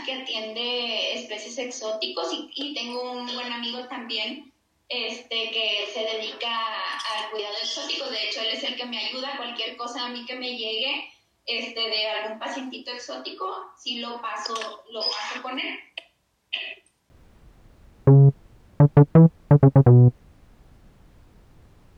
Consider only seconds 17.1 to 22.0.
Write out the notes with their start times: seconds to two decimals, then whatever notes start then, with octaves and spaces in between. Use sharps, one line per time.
18.07 C#3
18.80 D3
18.97 D3
19.15 E3
19.51 D3
19.63 C#3
19.76 C#3
19.86 B2